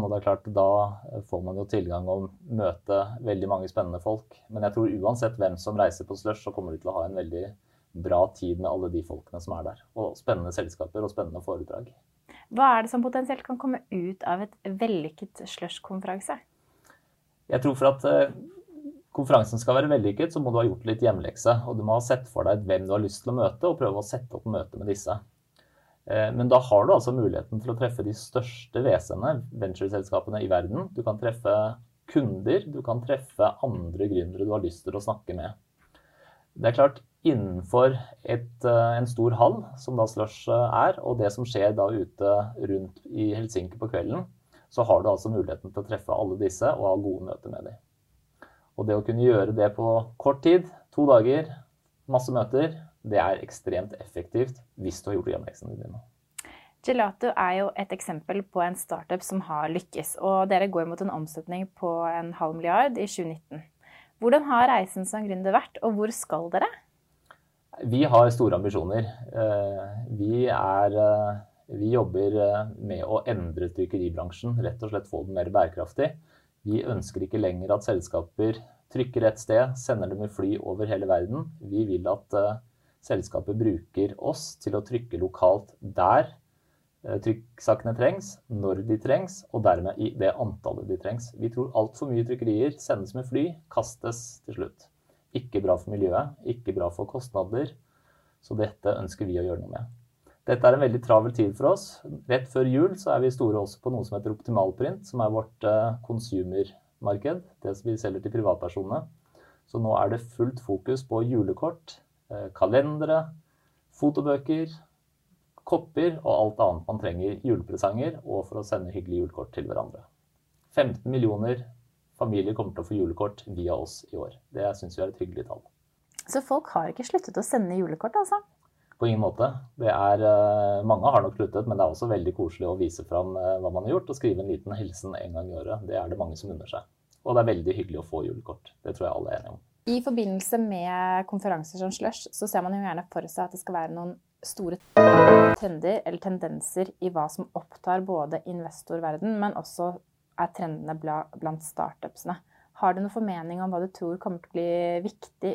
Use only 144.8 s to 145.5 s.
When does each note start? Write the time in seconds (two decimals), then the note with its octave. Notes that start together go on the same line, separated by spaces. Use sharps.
144.97 A2 D#5
145.07 C5
145.13 E3 B4
145.27 A2 A4 C5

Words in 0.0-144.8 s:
og det er klart Da får man jo tilgang og møte veldig mange spennende folk. Men jeg tror uansett hvem som reiser på Slush, så kommer du til å ha en veldig bra tid med alle de folkene som er der. Og spennende selskaper og spennende foredrag. Hva er det som potensielt kan komme ut av et vellykket Slush-konferanse? Jeg tror for at konferansen skal være vellykket, så må du ha gjort litt hjemmelekse. Og du må ha sett for deg hvem du har lyst til å møte, og prøve å sette opp møte med disse. Men da har du altså muligheten til å treffe de største WC-ene, ventureselskapene i verden. Du kan treffe kunder, du kan treffe andre gründere du har lyst til å snakke med. Det er klart, innenfor et, en stor hall, som da Slush er, og det som skjer da ute rundt i Helsinki på kvelden, så har du altså muligheten til å treffe alle disse og ha gode møter med dem. Og det å kunne gjøre det på kort tid, to dager, masse møter, det er ekstremt effektivt hvis du har gjort hjemmeleksene dine. Gelato er jo et eksempel på en startup som har lykkes. Og dere går mot en omsetning på en halv milliard i 2019. Hvordan har reisen som gründer vært, og hvor skal dere? Vi har store ambisjoner. Vi, er, vi jobber med å endre trykkeribransjen. Rett og slett få den mer bærekraftig. Vi ønsker ikke lenger at selskaper trykker et sted, sender dem i fly over hele verden. Vi vil at selskapet bruker oss til å trykke lokalt der trykksakene trengs, når de trengs, og dermed i det antallet de trengs. Vi tror altfor mye trykkerier sendes med fly, kastes til slutt. Ikke bra for miljøet, ikke bra for kostnader, så dette ønsker vi å gjøre noe med. Dette er en veldig travel tid for oss. Rett før jul så er vi store også på noe som heter Optimalprint, som er vårt konsumermarked. det som vi selger til privatpersonene. Så nå er det fullt fokus på julekort, kalendere, fotobøker, kopper og alt annet man trenger julepresanger og for å sende hyggelige julekort til hverandre. 15 millioner familier kommer til å få julekort via oss i år. Det syns vi er et hyggelig tall. Så folk har ikke sluttet å sende julekort, altså? På ingen måte. Er, mange har nok sluttet, men det er også veldig koselig å vise fram hva man har gjort, og skrive en liten hilsen en gang i året. Det er det mange som unner seg. Og det er veldig hyggelig å få julekort. Det tror jeg alle er enige om. I forbindelse med konferanser som Slush, så ser man jo gjerne for seg at det skal være noen store